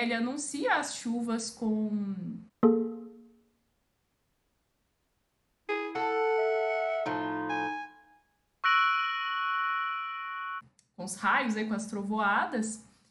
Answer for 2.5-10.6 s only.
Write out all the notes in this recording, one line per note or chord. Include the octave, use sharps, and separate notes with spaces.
A#3 G#4 A4
E4 G#4
A4 F#5
E5
A2 F3 D#4 F4
G#5
C#6 E6 F#6 A#6 D7 F#7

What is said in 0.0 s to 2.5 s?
Ele anuncia as chuvas com,